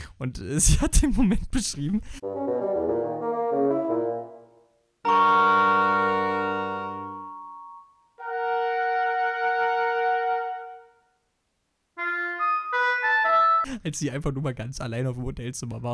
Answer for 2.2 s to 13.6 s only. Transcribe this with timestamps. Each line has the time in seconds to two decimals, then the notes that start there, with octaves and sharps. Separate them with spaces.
2.22 G2
2.36 C#4
2.47 B2
2.61 G3
2.74 E2
2.88 A#2
3.03 D#3
3.21 A#3
3.33 A#3
3.52 C#3
3.70 E4
3.89 A#2
5.05 G2 F#4 A#4 A#5 C#6
8.20 A#4 F#5
11.98 F4
12.40 D#6
12.73 B4
13.03 A5
13.24 E5